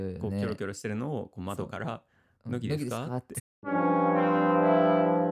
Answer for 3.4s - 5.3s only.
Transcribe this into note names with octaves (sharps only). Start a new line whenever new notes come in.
G2 F3 C#4
C4
E4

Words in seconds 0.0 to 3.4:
ねこうキョロキョロしてるのをこう窓から「そう乃木ですか?」乃って。